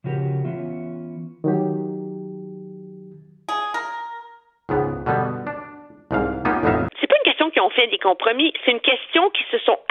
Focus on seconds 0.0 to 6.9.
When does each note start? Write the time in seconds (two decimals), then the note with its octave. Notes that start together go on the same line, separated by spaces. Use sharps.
0.04 C#3 F3 C#4 F#4 G4 A#4
0.44 E3 B3 C#4 F4 E5
1.44 D#3 F#3 G4
3.49 G#4
3.74 A#4
4.69 C#2 G#2 B3
5.06 B2 D3 G3 B3
5.47 D4
6.11 C2 G#2 F5
6.45 A#3 B3 C#4 D#4 F4 G4
6.63 A1 F2 B3 D#4 E5 F5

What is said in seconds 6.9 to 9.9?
C'est pas une question qu'ils ont fait des compromis, c'est une question qu'ils se sont